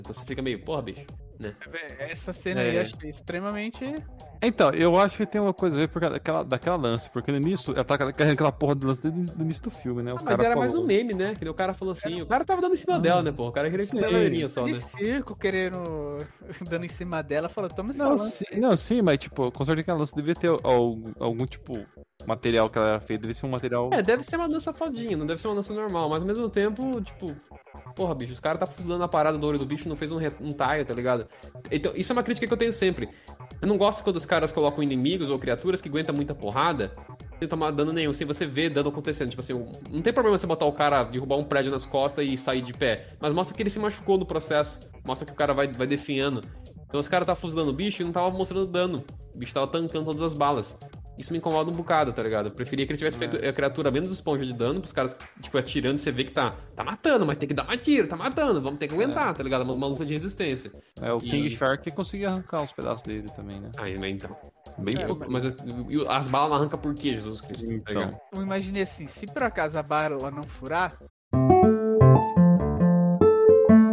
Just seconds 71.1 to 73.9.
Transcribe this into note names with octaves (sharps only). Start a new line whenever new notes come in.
C3
F#4
A3
C3
A5
F3
D2
F3
A4
C5
A3